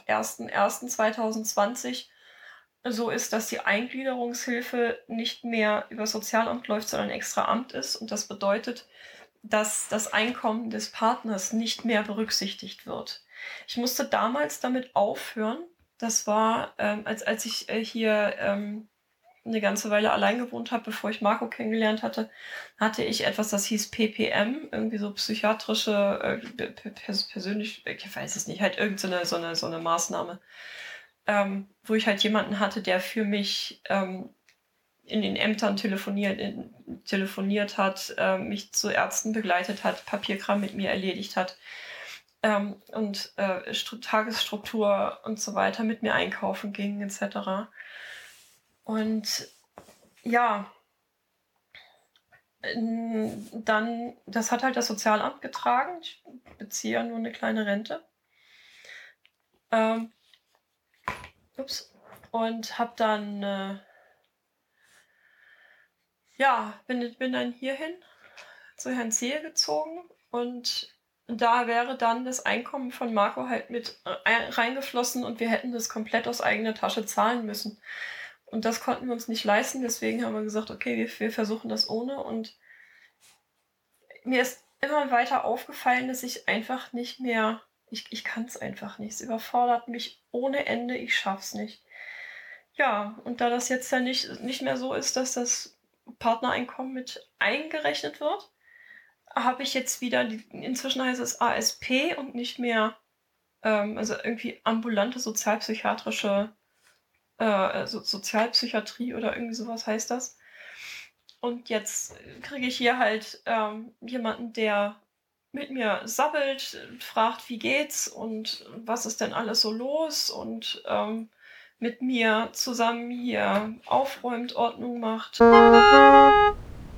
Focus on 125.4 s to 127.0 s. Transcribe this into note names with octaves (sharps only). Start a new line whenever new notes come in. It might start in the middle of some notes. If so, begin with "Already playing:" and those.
Already playing: A#3
G#4 C6
G#4 F6
C#4
G#4